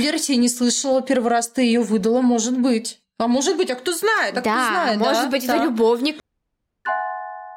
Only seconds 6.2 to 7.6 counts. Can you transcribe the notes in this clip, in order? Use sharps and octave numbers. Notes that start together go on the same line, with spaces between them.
E5 F#5 G#5 C6 F#6 A6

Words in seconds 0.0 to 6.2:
версии не слышала. Первый раз ты ее выдала, может быть. А может быть, а кто знает, а кто да, знает, может да, быть, да. это любовник